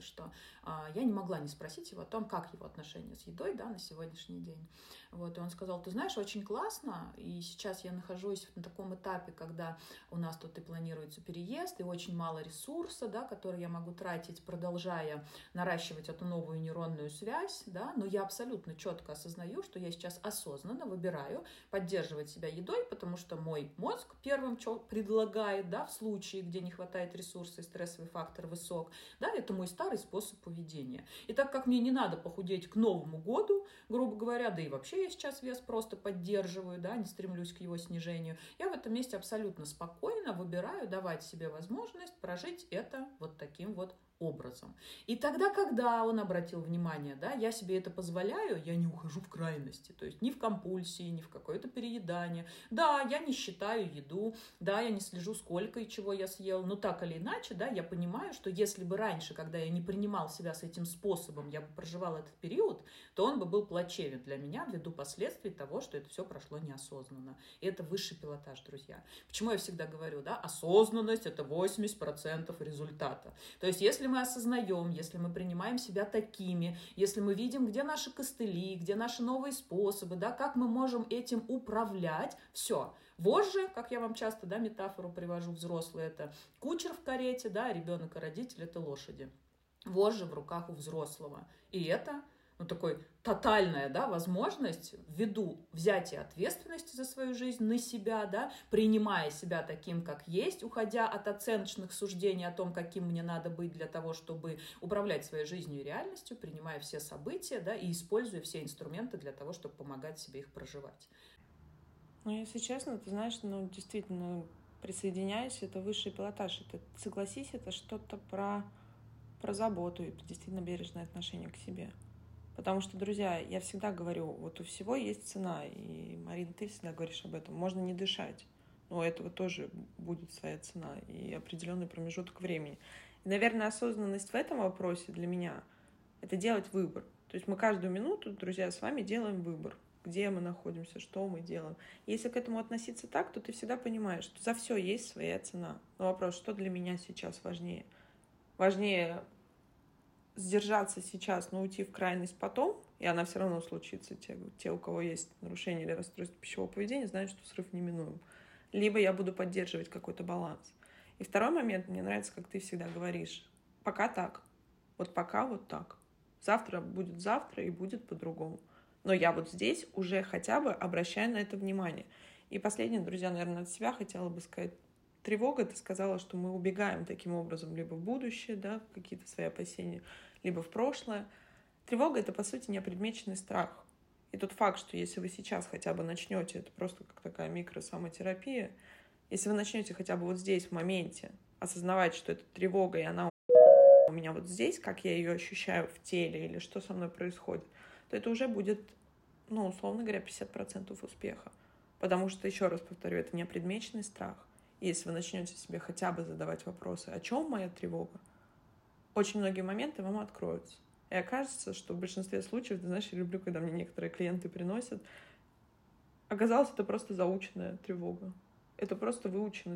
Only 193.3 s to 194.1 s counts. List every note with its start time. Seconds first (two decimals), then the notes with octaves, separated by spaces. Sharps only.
193.49 B4
193.55 D#5
193.61 F5
193.66 C#5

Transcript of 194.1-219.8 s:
у меня вот здесь, как я ее ощущаю в теле, или что со мной происходит, то это уже будет, ну, условно говоря, 50% успеха. Потому что, еще раз повторю, это неопредмеченный страх если вы начнете себе хотя бы задавать вопросы, о чем моя тревога, очень многие моменты вам откроются. И окажется, что в большинстве случаев, ты знаешь, я люблю, когда мне некоторые клиенты приносят, оказалось, это просто заученная тревога. Это просто выученный